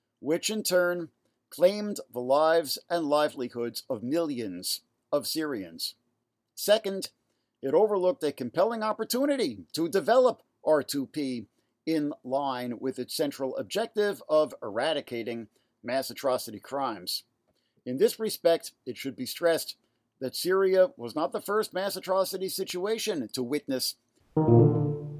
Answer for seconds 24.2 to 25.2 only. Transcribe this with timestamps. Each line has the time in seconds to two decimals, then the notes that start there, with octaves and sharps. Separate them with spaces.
24.37 D#3
24.48 A#2
24.59 D3